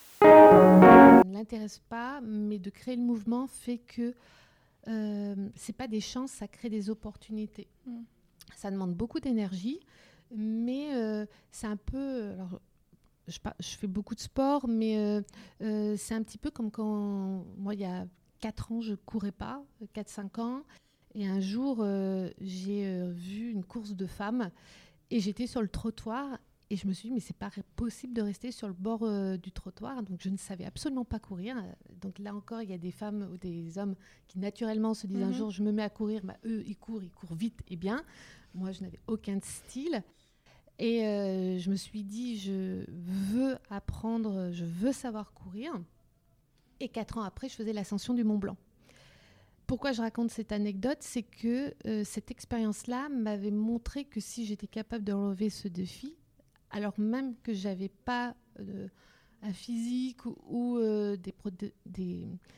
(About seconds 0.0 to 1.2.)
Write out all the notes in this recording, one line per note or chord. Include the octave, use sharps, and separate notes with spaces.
D#4 G#4
F#3
A#3 C#4 F#4 A#4